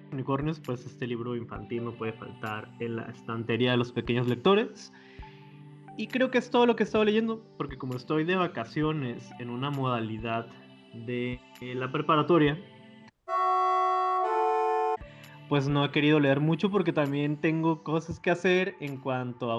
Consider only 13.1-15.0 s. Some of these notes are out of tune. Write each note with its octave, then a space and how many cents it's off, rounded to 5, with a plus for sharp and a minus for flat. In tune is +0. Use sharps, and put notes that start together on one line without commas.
F#4 +0 E5 +25
F4 +10 A4 +0 F#5 +0